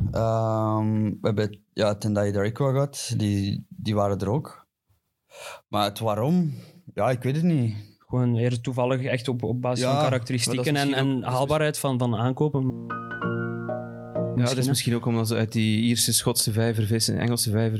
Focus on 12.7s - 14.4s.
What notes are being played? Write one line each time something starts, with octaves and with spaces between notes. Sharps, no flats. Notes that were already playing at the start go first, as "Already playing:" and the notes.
Already playing: A#2 F3 A#3
D#6 F#6
F#6
A#2 F3 A#3 C#6 F6
D#5 F#5
A#2 F3 A#3 D#5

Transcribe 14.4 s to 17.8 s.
Ja, dat is misschien ook omdat ze uit die Ierse, Schotse vijver vissen, Engelse vijver